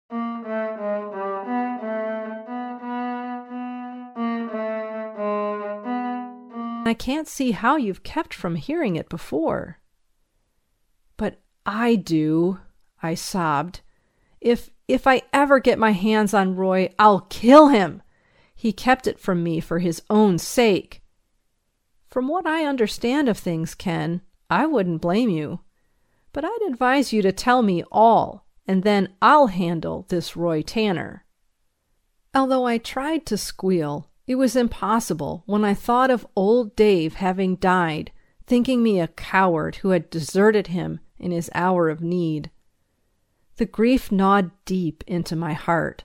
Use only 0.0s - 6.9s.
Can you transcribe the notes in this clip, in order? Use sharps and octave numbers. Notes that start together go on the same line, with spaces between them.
A#3
A3
G#3
G3
B3
A3
B3
B3
B3
A#3
A3
G#3
B3
A#3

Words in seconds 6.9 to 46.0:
I can't see how you've kept from hearing it before. But I do, I sobbed. If if I ever get my hands on Roy, I'll kill him. He kept it from me for his own sake. From what I understand of things, Ken, I wouldn't blame you. But I'd advise you to tell me all, and then I'll handle this Roy Tanner. Although I tried to squeal, it was impossible when I thought of old Dave having died, thinking me a coward who had deserted him in his hour of need. The grief gnawed deep into my heart,